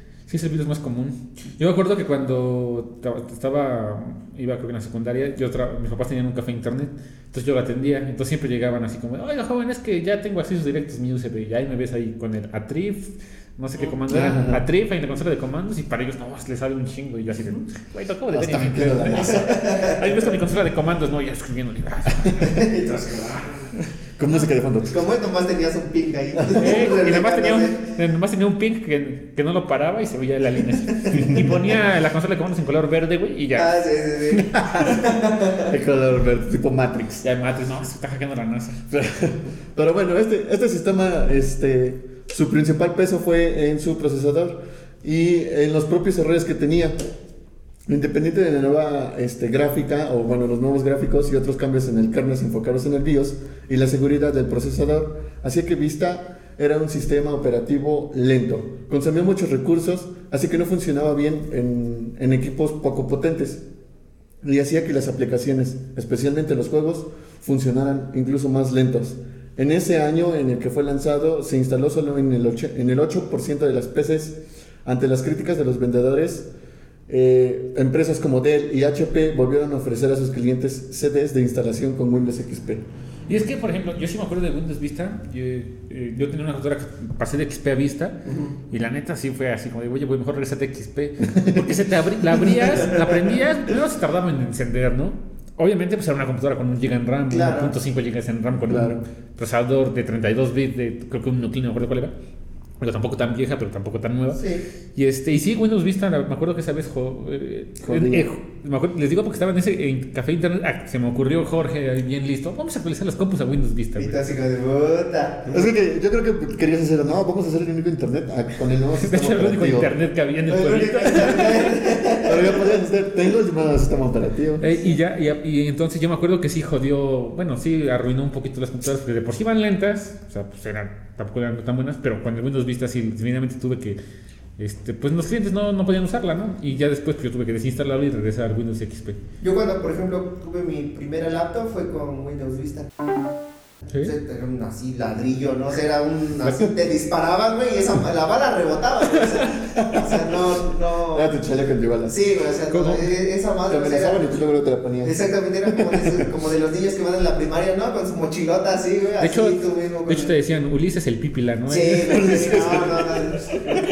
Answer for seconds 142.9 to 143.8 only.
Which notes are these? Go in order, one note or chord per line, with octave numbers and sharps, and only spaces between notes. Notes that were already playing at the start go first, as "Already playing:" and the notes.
D3
G4
C#3
D4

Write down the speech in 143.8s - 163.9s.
Sí. O sea, era un así ladrillo, ¿no? O sea, era un así, te disparaban, güey, y esa, la bala rebotaba. O sea, o sea, no, no. Era tu chaleco en igual. Sí, güey, o sea, ¿Cómo? no, e- esa Te madre. o sea, amenazaban y tú luego te la ponías. Exactamente, era como de, como de los niños que van en la primaria, ¿no? Con su mochilota así, güey. De así, hecho, tú mismo, de hecho te decían, Ulises el pípila, ¿no? Sí, sí, no, no, no.